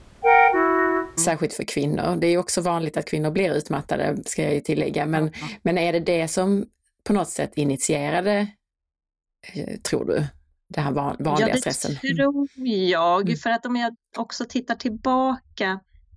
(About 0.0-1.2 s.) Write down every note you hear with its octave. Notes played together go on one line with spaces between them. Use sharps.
A#4 F#5 G5
E4 F#4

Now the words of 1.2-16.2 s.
Särskilt för kvinnor. Det är också vanligt att kvinnor blir utmattade, ska jag ju tillägga, men, mm. men är det det som på något sätt initierade, eh, tror du, den här vanliga ja, det stressen? det tror jag, mm. för att om jag också tittar tillbaka,